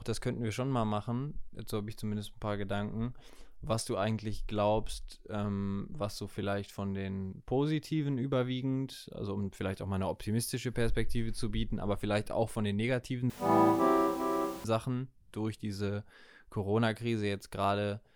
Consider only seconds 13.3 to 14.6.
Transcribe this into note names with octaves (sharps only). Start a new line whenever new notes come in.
A2 E3 G3 B3
F#3 C4 E4 G4
F#3 C4 E4 G4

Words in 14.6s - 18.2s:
Sachen durch diese Corona-Krise jetzt gerade